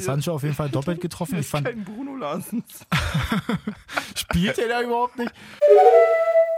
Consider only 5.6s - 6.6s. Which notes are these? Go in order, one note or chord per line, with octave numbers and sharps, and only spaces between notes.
D5
G#4
F#5
A#4
E5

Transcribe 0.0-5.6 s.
Sancho auf jeden Fall doppelt getroffen. Ich fand, kein Bruno Larsens. spielt er da überhaupt nicht?